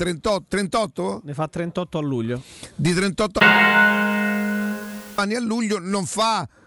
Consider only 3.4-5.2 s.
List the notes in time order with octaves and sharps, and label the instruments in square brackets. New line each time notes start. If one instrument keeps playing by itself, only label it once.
[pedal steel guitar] G#3 A#4 C5 F5 F#5